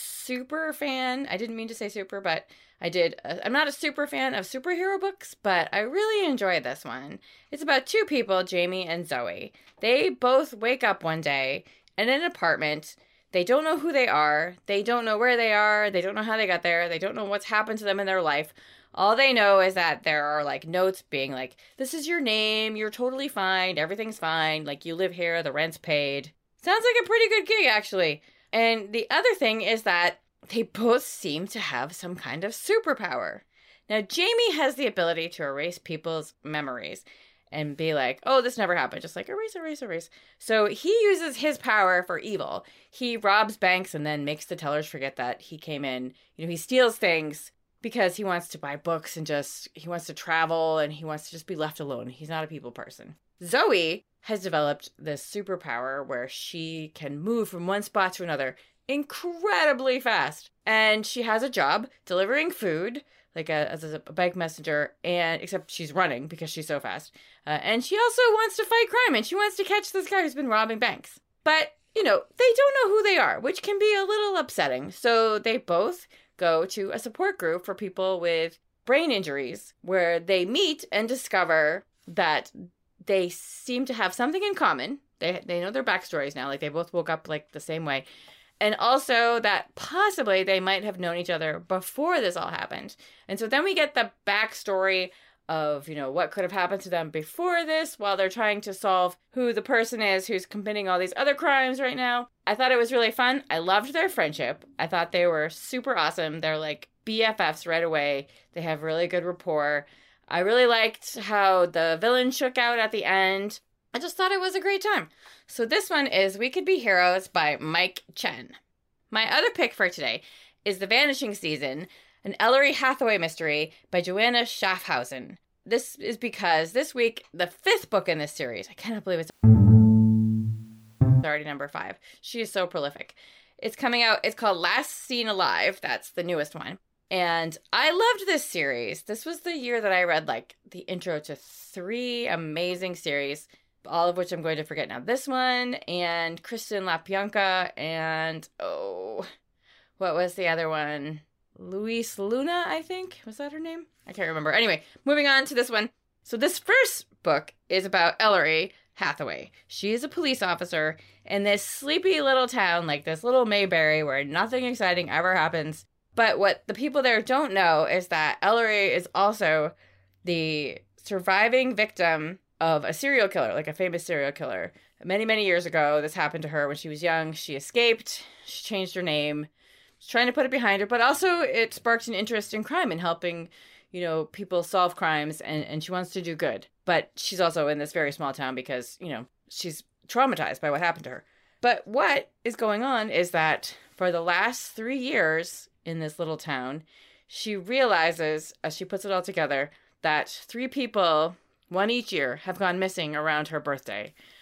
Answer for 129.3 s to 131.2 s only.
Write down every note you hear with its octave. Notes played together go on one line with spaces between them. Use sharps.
A2
G2
A2
C3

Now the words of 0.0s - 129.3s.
super fan. I didn't mean to say super, but I did. Uh, I'm not a super fan of superhero books, but I really enjoyed this one. It's about two people, Jamie and Zoe. They both wake up one day in an apartment. They don't know who they are. They don't know where they are. They don't know how they got there. They don't know what's happened to them in their life. All they know is that there are like notes being like, this is your name. You're totally fine. Everything's fine. Like you live here. The rent's paid. Sounds like a pretty good gig, actually. And the other thing is that they both seem to have some kind of superpower. Now, Jamie has the ability to erase people's memories and be like, oh, this never happened. Just like erase, erase, erase. So he uses his power for evil. He robs banks and then makes the tellers forget that he came in. You know, he steals things because he wants to buy books and just, he wants to travel and he wants to just be left alone. He's not a people person. Zoe has developed this superpower where she can move from one spot to another incredibly fast. And she has a job delivering food, like a, as a bike messenger, and except she's running because she's so fast. Uh, and she also wants to fight crime and she wants to catch this guy who's been robbing banks. But, you know, they don't know who they are, which can be a little upsetting. So they both go to a support group for people with brain injuries where they meet and discover that they seem to have something in common. They they know their backstories now. Like they both woke up like the same way. And also that possibly they might have known each other before this all happened. And so then we get the backstory of, you know, what could have happened to them before this while they're trying to solve who the person is who's committing all these other crimes right now. I thought it was really fun. I loved their friendship. I thought they were super awesome. They're like BFFs right away. They have really good rapport. I really liked how the villain shook out at the end. I just thought it was a great time. So this one is We Could Be Heroes by Mike Chen. My other pick for today is The Vanishing Season, an Ellery Hathaway mystery by Joanna Schaffhausen. This is because this week, the fifth book in this series, I cannot believe it's